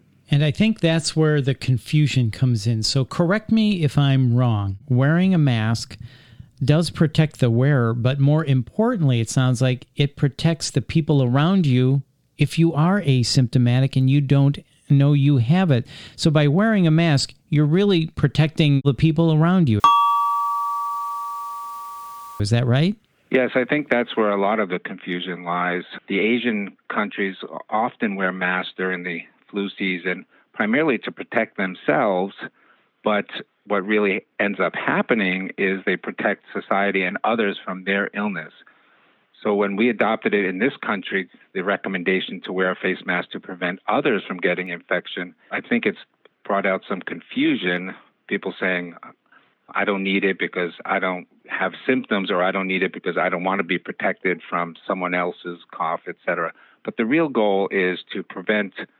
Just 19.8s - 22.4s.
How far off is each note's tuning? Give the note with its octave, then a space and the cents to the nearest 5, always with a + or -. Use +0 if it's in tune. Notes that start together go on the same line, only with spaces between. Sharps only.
A#5 +0 D6 -40